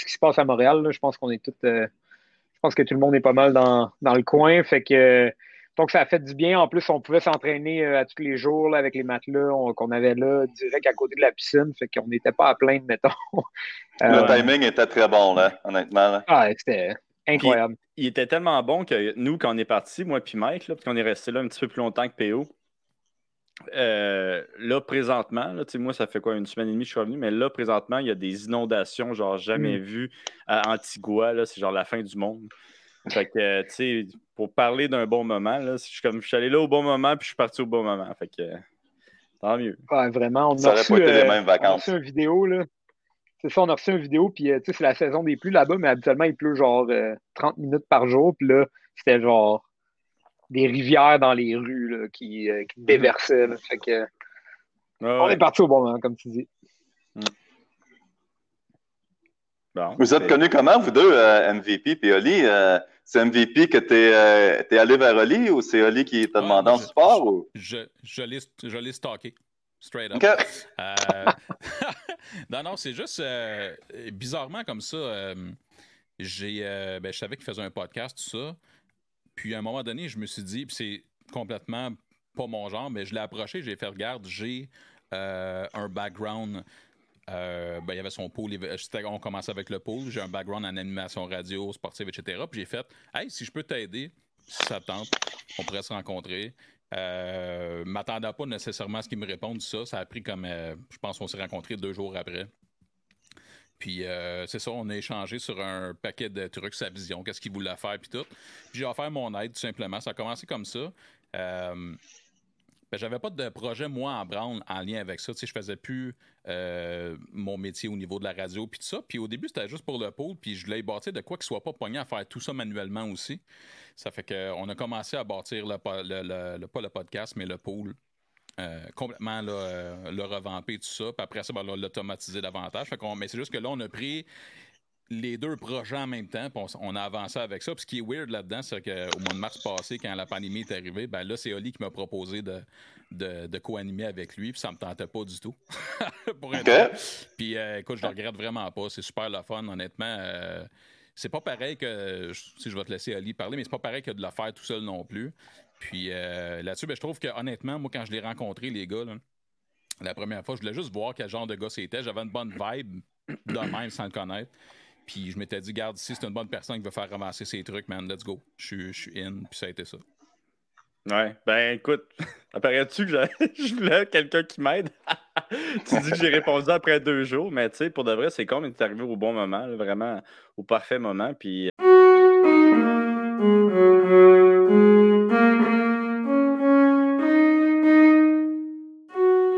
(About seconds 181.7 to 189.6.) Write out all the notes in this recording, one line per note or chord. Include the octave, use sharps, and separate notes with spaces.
F#4
D#4
A#3
G#3
F#3
F#3
G#3
A#3
A#3
C#4
C#4
D#4
D#4
F#4